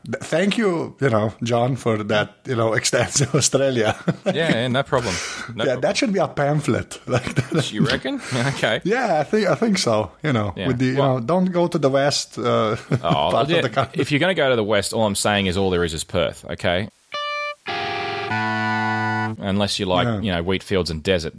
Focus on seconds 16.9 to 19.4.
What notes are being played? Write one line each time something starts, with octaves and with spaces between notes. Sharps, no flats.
D5
F4 G4 G#4
A2 F#5 A5 B5